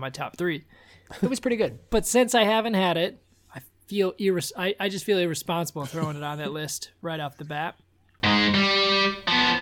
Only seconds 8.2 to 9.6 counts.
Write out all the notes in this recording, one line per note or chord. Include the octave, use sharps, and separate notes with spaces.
G#2 G#3
G3
F3 B3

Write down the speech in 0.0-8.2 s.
my top 3. It was pretty good. But since I haven't had it, I feel irres- I, I just feel irresponsible throwing it on that list right off the bat.